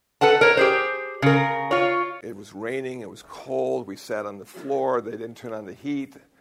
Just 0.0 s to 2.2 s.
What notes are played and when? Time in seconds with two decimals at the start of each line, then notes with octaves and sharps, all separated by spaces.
0.21 A4 B4 F#5 A5
0.41 A#4 C#5
0.57 G4 G#4 C5
1.22 C#3 A#4
1.71 F4 C#5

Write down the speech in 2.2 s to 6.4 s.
It was raining, it was cold. We sat on the floor. They didn't turn on the heat.